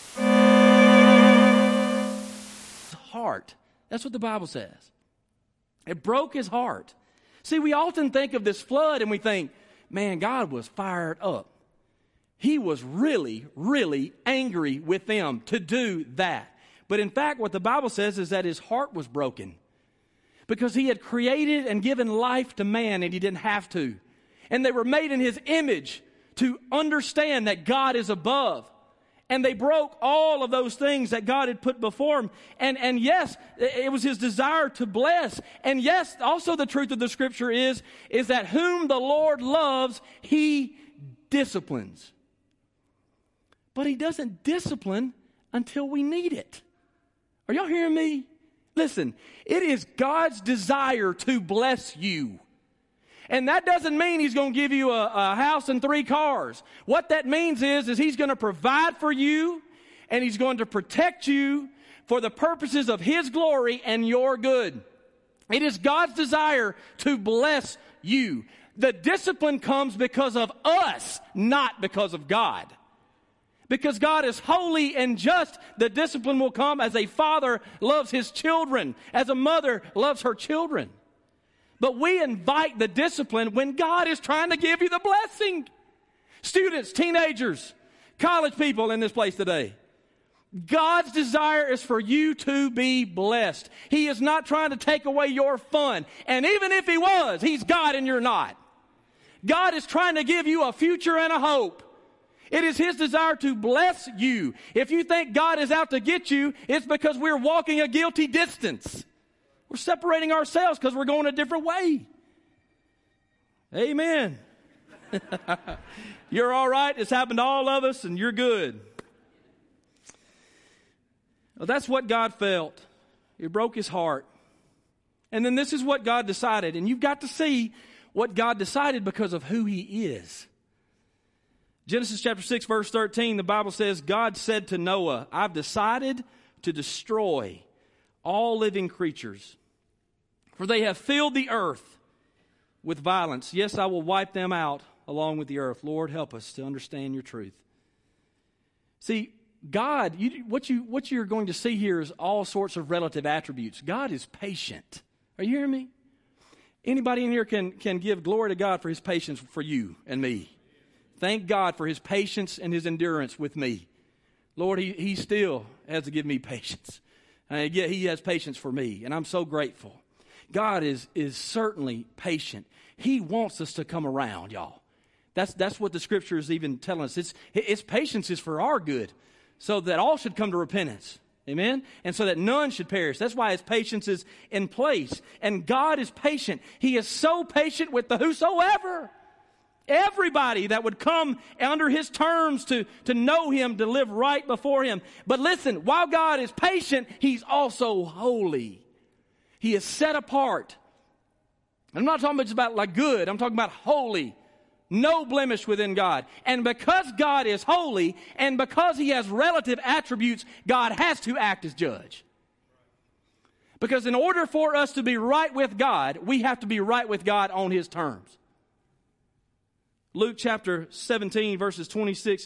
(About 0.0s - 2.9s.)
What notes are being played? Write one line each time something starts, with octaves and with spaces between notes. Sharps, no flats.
G#3 B3 C5 D5